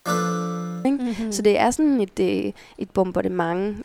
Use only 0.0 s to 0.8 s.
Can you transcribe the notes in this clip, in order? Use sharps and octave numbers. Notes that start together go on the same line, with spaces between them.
F3 D4 A4 B4